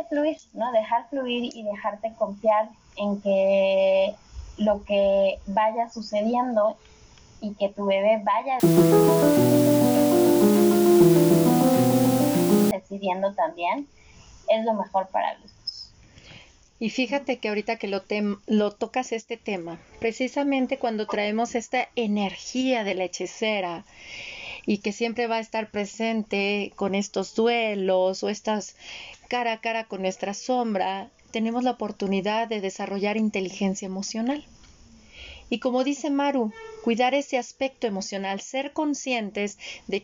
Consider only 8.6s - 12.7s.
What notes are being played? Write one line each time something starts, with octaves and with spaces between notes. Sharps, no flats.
E3
E3
G#4
E4
D4
B2
D4
D4
B3
D4
F4
D4
G#3
F4
F4
F4
E3
D4
E3
B3
C4
B2
C4
C4
D4
F3
G#3